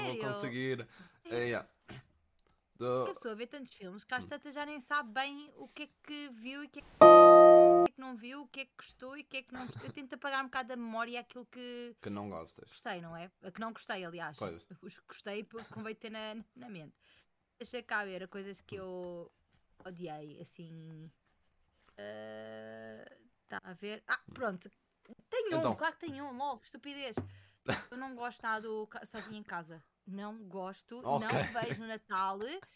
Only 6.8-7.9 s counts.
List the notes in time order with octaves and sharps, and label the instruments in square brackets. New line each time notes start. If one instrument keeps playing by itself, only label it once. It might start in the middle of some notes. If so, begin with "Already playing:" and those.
[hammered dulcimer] F3 D#5